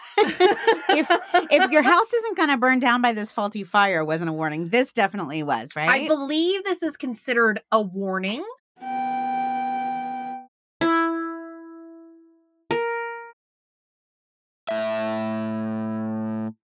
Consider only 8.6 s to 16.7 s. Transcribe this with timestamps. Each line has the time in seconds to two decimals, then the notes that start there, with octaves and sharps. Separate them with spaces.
8.81 B3 G5
10.81 E4
12.71 A#4
14.69 A2 E5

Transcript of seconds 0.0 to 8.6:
if if your house isn't going to burn down by this faulty fire wasn't a warning, this definitely was, right? I believe this is considered a warning.